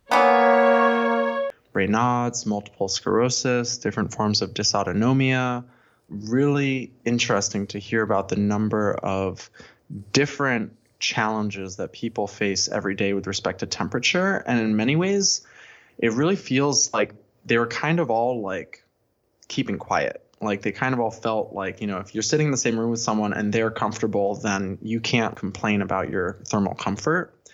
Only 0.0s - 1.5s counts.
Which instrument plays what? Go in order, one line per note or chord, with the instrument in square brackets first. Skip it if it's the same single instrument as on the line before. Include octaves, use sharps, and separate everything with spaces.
[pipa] E3 B3 [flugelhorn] A#3 [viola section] C#5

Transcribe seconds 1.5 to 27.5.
Raynaud's, multiple sclerosis, different forms of dysautonomia, really interesting to hear about the number of different challenges that people face every day with respect to temperature. And in many ways, it really feels like they were kind of all like keeping quiet. Like they kind of all felt like, you know, if you're sitting in the same room with someone and they're comfortable, then you can't complain about your thermal comfort.